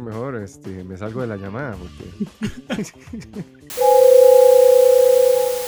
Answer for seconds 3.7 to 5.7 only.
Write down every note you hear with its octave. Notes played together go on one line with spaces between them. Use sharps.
B4 C5 G#5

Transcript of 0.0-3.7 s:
mejor este, me salgo de la llamada. Porque...